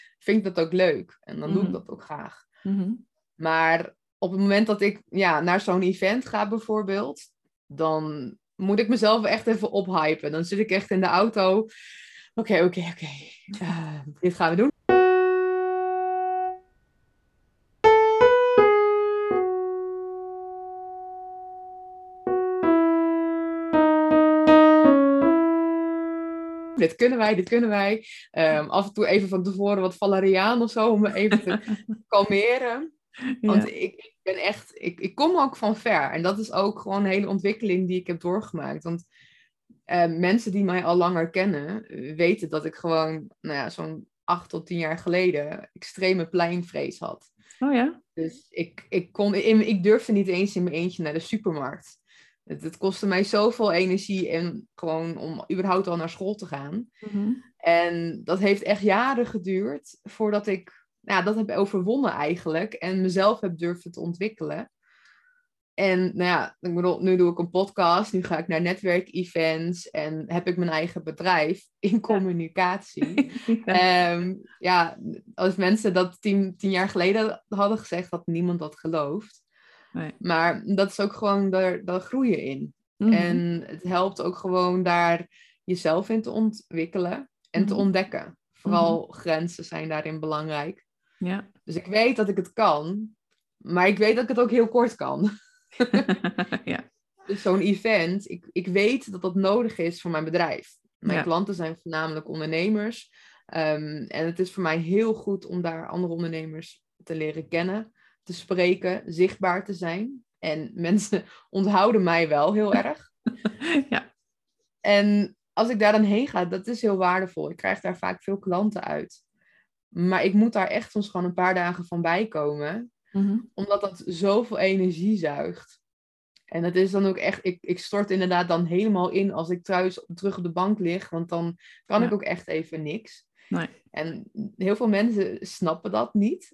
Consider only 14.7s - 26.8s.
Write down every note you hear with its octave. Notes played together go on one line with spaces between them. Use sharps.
F#4
A4
B4
G#4
F#4
F#4
E4
D#4
D#4
D#4
C#4
E4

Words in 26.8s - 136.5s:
Dit kunnen wij, dit kunnen wij. Ehm, af en toe even van tevoren wat Valeriaan of zo, om me even te kalmeren. Want Ja. ik, ik ben echt, ik, ik kom ook van ver. En dat is ook gewoon een hele ontwikkeling die ik heb doorgemaakt. Want eh, mensen die mij al langer kennen, eh, weten dat ik gewoon, nou ja, zo'n acht tot tien jaar geleden extreme pleinvrees had. Oh ja? Dus ik, ik, kon, in, ik durfde niet eens in mijn eentje naar de supermarkt. Het, het kostte mij zoveel energie en gewoon om überhaupt al naar school te gaan. Mhm. En dat heeft echt jaren geduurd voordat ik nou, dat heb overwonnen eigenlijk en mezelf heb durven te ontwikkelen. en nou ja, ik bedoel, nu doe ik een podcast, nu ga ik naar netwerkevents en heb ik mijn eigen bedrijf in communicatie. ja. Ehm, ja, als mensen dat tien, tien jaar geleden hadden gezegd, had niemand dat geloofd. Nee. Maar dat is ook gewoon, daar, daar groeien in. Mhm. En het helpt ook gewoon daar jezelf in te ontwikkelen en te mhm. ontdekken. Vooral mhm. grenzen zijn daarin belangrijk. Ja. Dus ik weet dat ik het kan, maar ik weet dat ik het ook heel kort kan. ja. Dus zo'n event, ik, ik weet dat dat nodig is voor mijn bedrijf. Mijn klanten zijn voornamelijk ondernemers. Ehm, en het is voor mij heel goed om daar andere ondernemers te leren kennen, te spreken, zichtbaar te zijn. En mensen onthouden mij wel heel erg. ja. En als ik daar dan heen ga, dat is heel waardevol. Ik krijg daar vaak veel klanten uit. Maar ik moet daar echt soms gewoon een paar dagen van bijkomen. Mhm. Omdat dat zoveel energie zuigt. En het is dan ook echt, ik, ik stort inderdaad dan helemaal in als ik thuis terug op de bank lig. Want dan kan ik ook echt even niks. Nee. En heel veel mensen snappen dat niet.